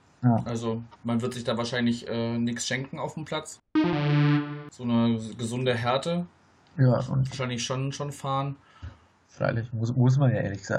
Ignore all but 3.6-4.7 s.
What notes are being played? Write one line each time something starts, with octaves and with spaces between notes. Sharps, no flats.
D#4
F3
D3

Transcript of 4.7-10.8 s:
So eine gesunde Härte Ja, und wahrscheinlich schon, schon fahren. freilich muss, muss man ja ehrlich gesagt.